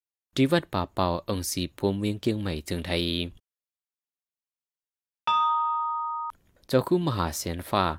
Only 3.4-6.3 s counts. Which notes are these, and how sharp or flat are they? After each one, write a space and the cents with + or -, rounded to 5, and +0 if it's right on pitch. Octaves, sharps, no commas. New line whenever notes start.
A#5 +0 D#6 +0